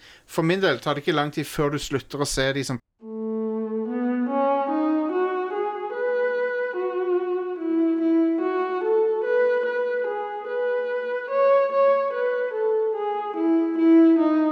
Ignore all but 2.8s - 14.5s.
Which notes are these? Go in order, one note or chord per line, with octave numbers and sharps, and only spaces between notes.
A3
B3
C#4
D#4
F#4
G#4
B4
F#4
E4
E4
F#4
A4
B4
B4
G#4
B4
C#5
C#5
B4
A4
G#4
E4
E4
D#4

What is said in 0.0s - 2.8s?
For min del tar det ikke lang tid før du slutter å se de som